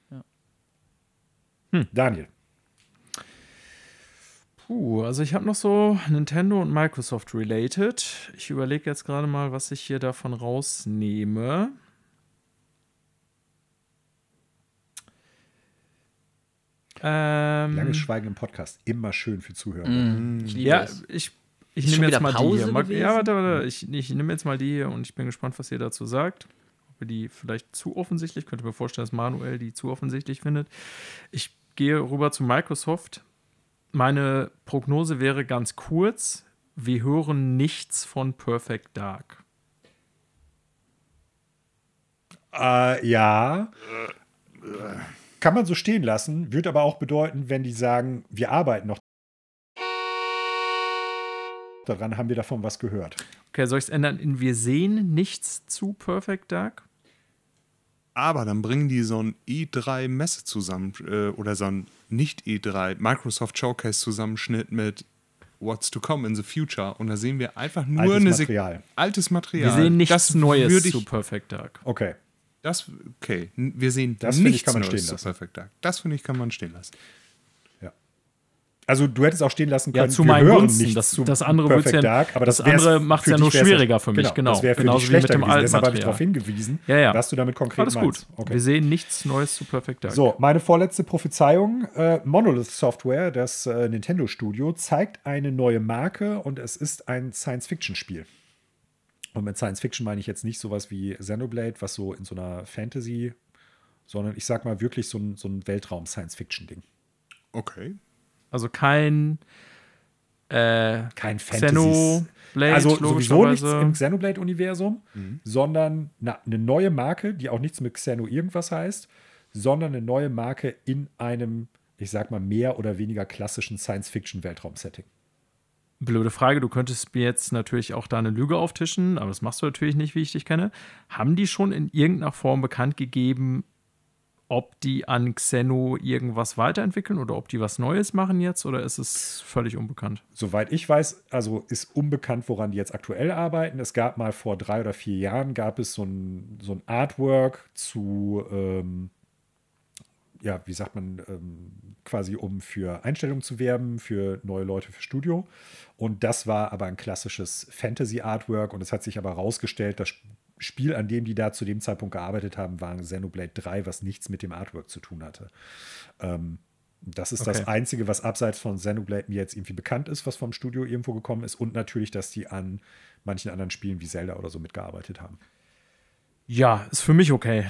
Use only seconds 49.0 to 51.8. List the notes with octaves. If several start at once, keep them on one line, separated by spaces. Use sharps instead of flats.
F#4 A#4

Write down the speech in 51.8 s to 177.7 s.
daran, haben wir davon was gehört. Okay, soll ich es ändern in wir sehen nichts zu Perfect Dark? Aber dann bringen die so ein E3-Messe zusammen äh, oder so ein Nicht-E3 Microsoft Showcase-Zusammenschnitt mit What's to come in the future und da sehen wir einfach nur altes Material. altes Material. Wir sehen nichts das Neues zu Perfect Dark. Okay. Das, okay, wir sehen das nichts ich, kann man Neues stehen lassen. zu Perfect Dark. Das finde ich, kann man stehen lassen. Also du hättest auch stehen lassen können. Ja, zu meinen Gunsten. Das, das andere Perfect ja, Dark, aber das, das andere macht es ja nur schwieriger für mich. Genau, genau. das wäre für Genauso dich schlechter wie mit dem gewesen. Deshalb habe ich darauf hingewiesen, ja, ja. was du damit konkret Alles meinst. gut. Okay. Wir sehen nichts Neues zu Perfect Dark. So, meine vorletzte Prophezeiung. Äh, Monolith Software, das äh, Nintendo-Studio, zeigt eine neue Marke und es ist ein Science-Fiction-Spiel. Und mit Science-Fiction meine ich jetzt nicht sowas wie Xenoblade, was so in so einer Fantasy, sondern ich sag mal wirklich so ein, so ein Weltraum-Science-Fiction-Ding. Okay. Also kein äh, kein Xenoblade, also sowieso nichts im Xenoblade-Universum, mhm. sondern na, eine neue Marke, die auch nichts mit Xeno irgendwas heißt, sondern eine neue Marke in einem, ich sag mal, mehr oder weniger klassischen Science-Fiction-Weltraum-Setting. Blöde Frage, du könntest mir jetzt natürlich auch da eine Lüge auftischen, aber das machst du natürlich nicht, wie ich dich kenne. Haben die schon in irgendeiner Form bekannt gegeben, ob die an Xeno irgendwas weiterentwickeln oder ob die was Neues machen jetzt oder ist es völlig unbekannt? Soweit ich weiß, also ist unbekannt, woran die jetzt aktuell arbeiten. Es gab mal vor drei oder vier Jahren gab es so ein, so ein Artwork zu, ähm, ja, wie sagt man, ähm, quasi um für Einstellungen zu werben, für neue Leute für Studio. Und das war aber ein klassisches Fantasy-Artwork und es hat sich aber herausgestellt, dass Spiel, an dem die da zu dem Zeitpunkt gearbeitet haben, war Xenoblade 3, was nichts mit dem Artwork zu tun hatte. Ähm, das ist okay. das Einzige, was abseits von Xenoblade mir jetzt irgendwie bekannt ist, was vom Studio irgendwo gekommen ist. Und natürlich, dass die an manchen anderen Spielen wie Zelda oder so mitgearbeitet haben. Ja, ist für mich okay.